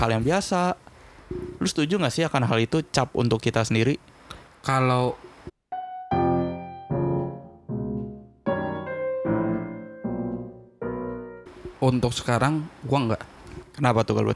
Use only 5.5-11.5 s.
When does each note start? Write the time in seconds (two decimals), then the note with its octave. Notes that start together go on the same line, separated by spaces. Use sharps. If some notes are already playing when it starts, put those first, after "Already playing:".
5.72 F#5
6.11 F2 C3 F3 G5
6.90 F#1 E2 C#3 F3 A3
7.69 C#2 B2 G#3
8.46 F#2 D#3 G3 C#5
8.86 C5
9.25 A#1 A2 E3
10.04 B1 A#2 G3 B3
10.82 B1 B2 F#3 B3 A#4